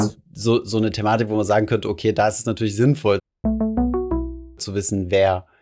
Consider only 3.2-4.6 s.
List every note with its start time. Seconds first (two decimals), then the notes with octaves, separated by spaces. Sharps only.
3.44 B1 A3
3.61 A3
3.77 B1 B3
3.94 F#4
4.11 B1 E4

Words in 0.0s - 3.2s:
So, so, so eine Thematik, wo man sagen könnte, okay, da ist es natürlich sinnvoll